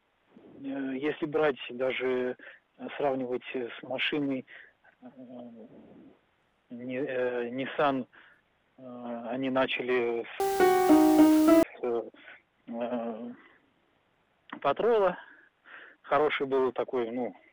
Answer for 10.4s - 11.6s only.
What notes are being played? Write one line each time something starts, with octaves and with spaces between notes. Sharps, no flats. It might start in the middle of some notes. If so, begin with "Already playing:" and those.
Already playing: G4
F#4
D#4
D#4
E4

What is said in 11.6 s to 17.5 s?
с э, патрола. Хороший был такой, ну,